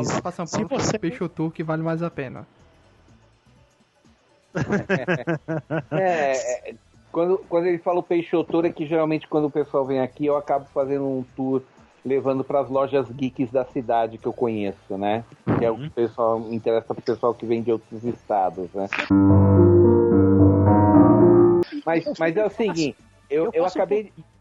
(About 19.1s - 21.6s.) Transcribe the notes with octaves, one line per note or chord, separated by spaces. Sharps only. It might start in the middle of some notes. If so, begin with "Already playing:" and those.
Already playing: G2
G1
F3
A#3
G2
G1
G#2
A#1
F3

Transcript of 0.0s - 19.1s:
Vá pra São se Paulo, faça você- o Peixotour que vale mais a pena. É, é, quando, quando ele fala o Peixotor, é que geralmente quando o pessoal vem aqui, eu acabo fazendo um tour levando para as lojas geeks da cidade que eu conheço, né? Que é o que o pessoal interessa pro pessoal que vem de outros estados, né?